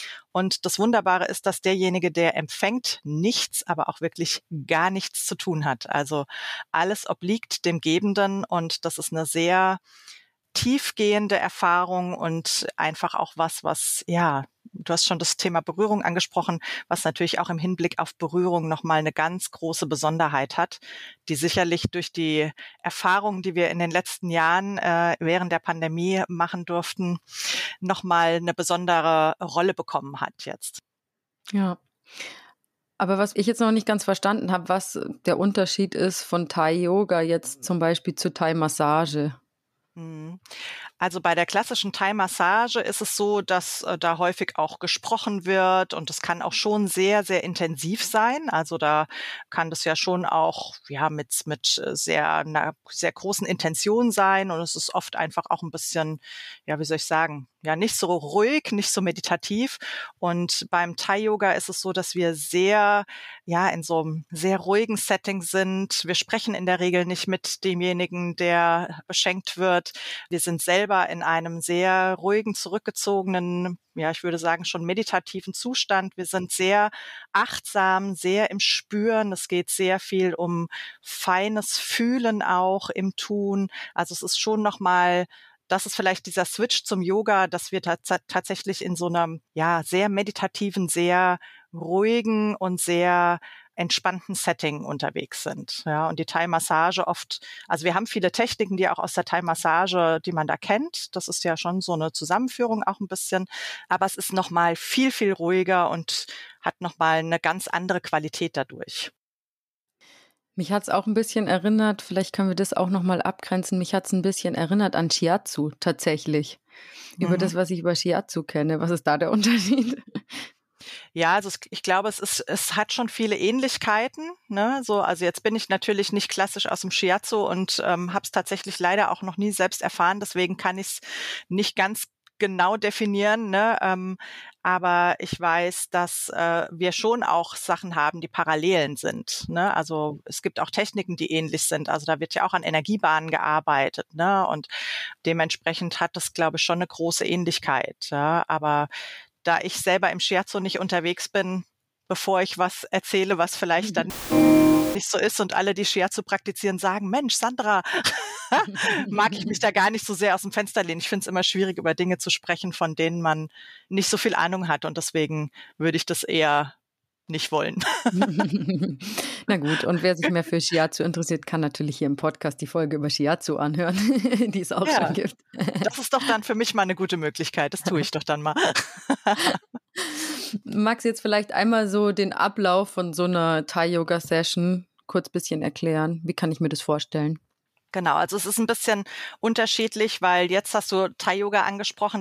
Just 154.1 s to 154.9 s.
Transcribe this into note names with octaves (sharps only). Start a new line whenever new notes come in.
A#2 D#3 C4 D#4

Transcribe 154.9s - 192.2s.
nicht so ist und alle, die Scherzo praktizieren, sagen, Mensch, Sandra, mag ich mich da gar nicht so sehr aus dem Fenster lehnen. Ich finde es immer schwierig, über Dinge zu sprechen, von denen man nicht so viel Ahnung hat und deswegen würde ich das eher nicht wollen. Na gut, und wer sich mehr für Shiatsu interessiert, kann natürlich hier im Podcast die Folge über Shiatsu anhören, die es auch ja, schon gibt. das ist doch dann für mich mal eine gute Möglichkeit. Das tue ich doch dann mal. Magst du jetzt vielleicht einmal so den Ablauf von so einer Thai-Yoga-Session kurz bisschen erklären? Wie kann ich mir das vorstellen? Genau, also es ist ein bisschen unterschiedlich, weil jetzt hast du Thai-Yoga angesprochen.